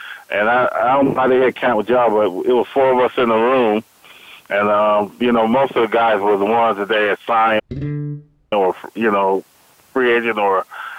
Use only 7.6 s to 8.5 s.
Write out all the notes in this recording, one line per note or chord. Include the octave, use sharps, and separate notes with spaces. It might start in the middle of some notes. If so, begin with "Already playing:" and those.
B2
C#3
D3